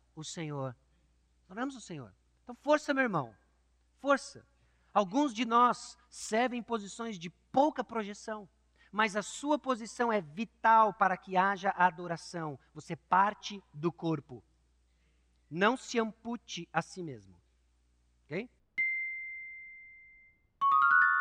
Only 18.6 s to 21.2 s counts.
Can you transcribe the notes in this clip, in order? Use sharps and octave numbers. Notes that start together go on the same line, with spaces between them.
C7
C#6
D#6
F6
F#6
A6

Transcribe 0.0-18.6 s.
o Senhor. Adoramos o Senhor. Então, força, meu irmão. Força. Alguns de nós servem em posições de pouca projeção, mas a sua posição é vital para que haja adoração. Você parte do corpo. Não se ampute a si mesmo. Ok?